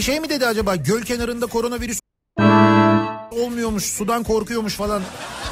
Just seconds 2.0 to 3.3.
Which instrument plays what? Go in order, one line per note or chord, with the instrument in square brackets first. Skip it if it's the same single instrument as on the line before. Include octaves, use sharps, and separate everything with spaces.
[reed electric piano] A2 G#3 G6 [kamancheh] A3 E5 [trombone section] D4 E4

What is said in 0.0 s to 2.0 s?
şey mi dedi acaba göl kenarında koronavirüs